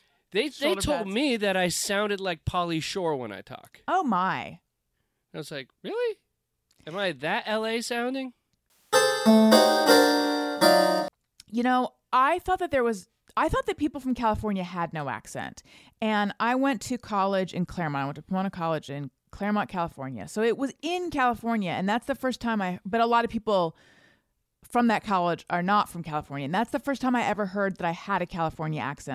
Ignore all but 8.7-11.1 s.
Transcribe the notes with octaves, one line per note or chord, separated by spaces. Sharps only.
G#4 A4 C5 A5
A3
D#4 F#4 G4 C5 C#5 F#5
D4 F#4 A#4 C5 D5
F#3 D#4 F4 D5